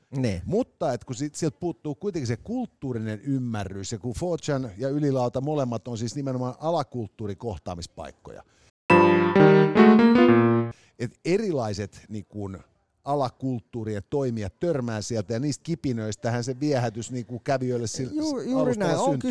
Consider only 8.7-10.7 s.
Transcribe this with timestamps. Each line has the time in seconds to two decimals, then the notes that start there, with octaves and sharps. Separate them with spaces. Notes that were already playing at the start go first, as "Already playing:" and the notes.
8.90 G2 F3 B5 E7
9.35 D#3 G3
9.75 G#3 A3 F#4
9.99 A#3
10.15 B3 F4
10.28 A#2